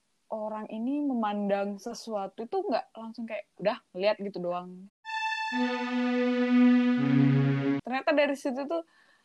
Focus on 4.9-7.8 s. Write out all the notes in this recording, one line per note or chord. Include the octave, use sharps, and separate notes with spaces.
A5
B3
C#3